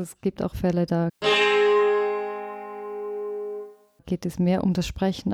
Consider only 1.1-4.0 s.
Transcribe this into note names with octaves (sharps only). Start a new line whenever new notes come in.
G#3 C4 G#4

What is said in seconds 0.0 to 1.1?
es gibt auch Fälle, da